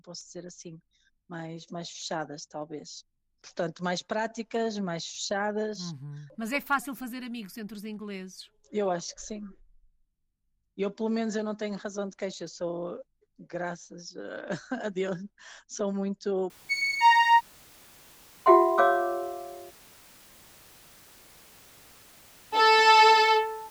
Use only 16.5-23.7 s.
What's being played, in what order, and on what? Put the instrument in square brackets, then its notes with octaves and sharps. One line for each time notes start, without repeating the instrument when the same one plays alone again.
[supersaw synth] C#7
A#5
[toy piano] F4 G4 E5 F#5 C6
C#5 F5 D6 E6
[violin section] A4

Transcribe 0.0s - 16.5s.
posso dizer assim, mais, mais fechadas, talvez. Portanto, mais práticas, mais fechadas. Uhum. Mas é fácil fazer amigos entre os ingleses? Eu acho que sim. Eu, pelo menos, eu não tenho razão de queixa, sou, graças a Deus, sou muito,